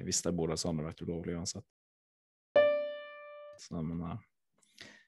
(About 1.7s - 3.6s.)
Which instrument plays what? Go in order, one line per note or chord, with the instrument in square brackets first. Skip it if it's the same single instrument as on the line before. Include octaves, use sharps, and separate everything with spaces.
[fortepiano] D5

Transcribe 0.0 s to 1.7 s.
Hvis de bor der, så hadde det vært ulovlig uansett.